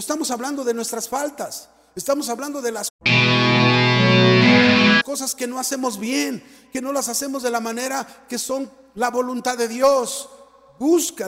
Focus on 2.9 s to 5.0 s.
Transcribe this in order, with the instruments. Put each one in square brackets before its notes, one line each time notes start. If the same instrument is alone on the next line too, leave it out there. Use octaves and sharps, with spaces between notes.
[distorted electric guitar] B2 [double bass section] E3 G#3
[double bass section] E3 G#3
F#3 A3
[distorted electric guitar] A2 [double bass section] G#3 B3
[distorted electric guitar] G#2
A2
F#3
E3